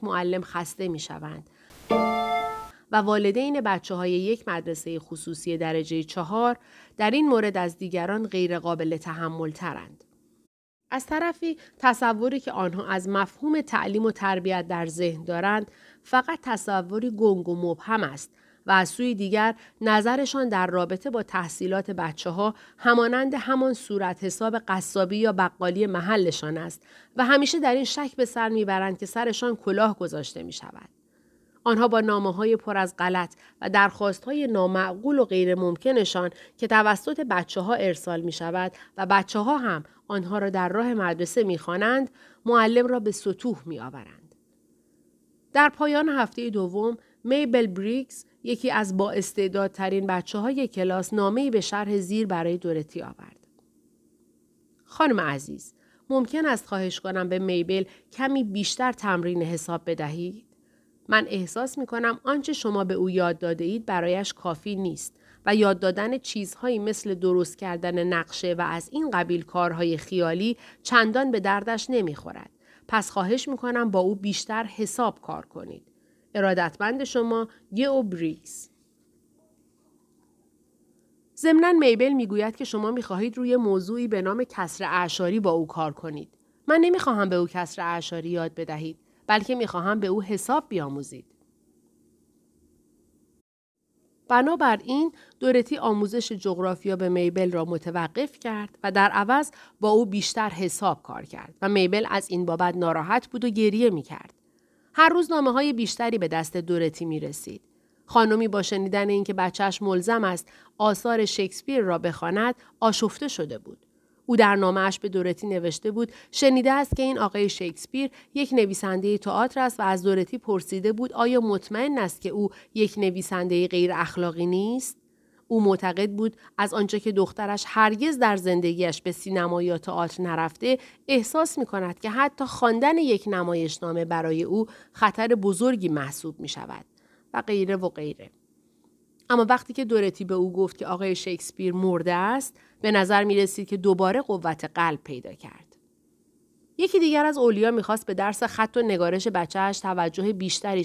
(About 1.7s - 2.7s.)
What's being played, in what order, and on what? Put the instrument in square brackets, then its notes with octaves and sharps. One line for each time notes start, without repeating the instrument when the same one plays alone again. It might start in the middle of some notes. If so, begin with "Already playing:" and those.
[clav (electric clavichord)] A3 [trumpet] A4 [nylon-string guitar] D5 [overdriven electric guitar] F5